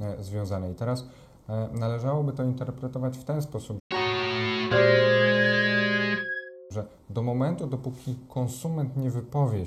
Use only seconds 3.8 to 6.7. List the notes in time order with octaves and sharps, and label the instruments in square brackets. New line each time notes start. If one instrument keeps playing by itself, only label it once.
[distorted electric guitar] A3 C#5 [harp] F#4 A#5 D#6
[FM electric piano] A#2 G4 D5 [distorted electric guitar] G#3 [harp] C5 F5 [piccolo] G#6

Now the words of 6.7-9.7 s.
że do momentu, dopóki konsument nie wypowie